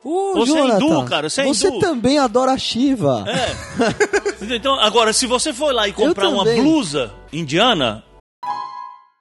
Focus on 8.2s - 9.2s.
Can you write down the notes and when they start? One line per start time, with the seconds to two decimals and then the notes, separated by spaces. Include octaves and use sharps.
8.43 B5
8.46 G#5
8.50 C6